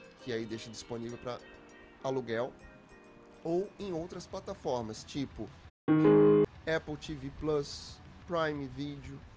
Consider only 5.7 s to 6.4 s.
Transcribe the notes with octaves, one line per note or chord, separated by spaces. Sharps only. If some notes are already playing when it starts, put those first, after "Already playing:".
D#3
G#3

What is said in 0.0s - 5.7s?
que aí deixa disponível para aluguel, ou em outras plataformas, tipo